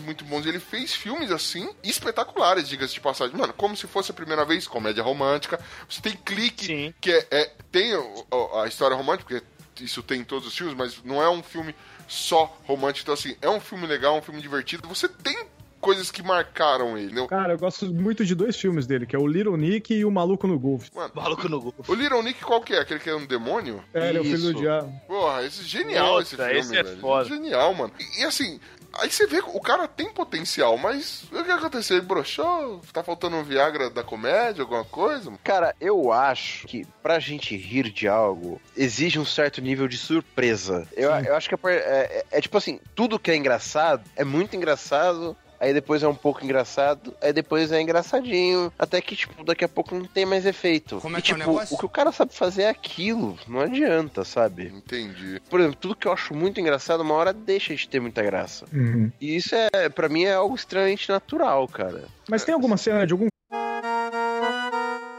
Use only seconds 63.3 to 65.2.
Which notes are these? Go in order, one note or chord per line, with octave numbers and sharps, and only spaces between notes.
A#3 G#4 G#5
A#3 A#4 A#5
A#3 A#4 A#5
B3 B4 B5
B3 A#4 A#5
B3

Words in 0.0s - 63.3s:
muito bons, ele fez filmes assim, espetaculares, diga-se de passagem. Mano, como se fosse a primeira vez, comédia romântica. Você tem clique, Sim. que é, é- tem o- a história romântica, porque isso tem em todos os filmes, mas não é um filme só romântico. Então, assim, é um filme legal, um filme divertido. Você tem coisas que marcaram ele, entendeu? Cara, eu gosto muito de dois filmes dele, que é o Little Nick e o Maluco no Golfe. Mano, Maluco no Google. o Little Nick qual que é? Aquele que é um demônio? É, ele é o filho Isso. do diabo. Porra, esse é genial Nossa, esse filme, esse é velho. foda. Genial, mano. E, e assim, aí você vê que o cara tem potencial, mas o que aconteceu? Ele broxou? Tá faltando um Viagra da comédia, alguma coisa? Cara, eu acho que pra gente rir de algo, exige um certo nível de surpresa. Eu, eu acho que é, por- é- é- é tipo assim, tudo que é engraçado é muito engraçado. Aí depois é um pouco engraçado, aí depois é engraçadinho, até que, tipo, daqui a pouco não tem mais efeito. Como é e, que é o tipo, negócio? o que o cara sabe fazer é aquilo, não adianta, sabe? Entendi. Por exemplo, tudo que eu acho muito engraçado, uma hora deixa de ter muita graça. Uhum. E isso é, pra mim, é algo extremamente natural, cara. Mas tem alguma cena de algum